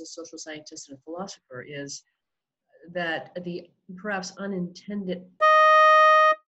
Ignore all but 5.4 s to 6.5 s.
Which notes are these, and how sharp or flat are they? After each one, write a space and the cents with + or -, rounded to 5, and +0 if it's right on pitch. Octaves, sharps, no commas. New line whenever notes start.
D#5 +0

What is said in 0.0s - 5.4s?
a social scientist and a philosopher is that the perhaps unintended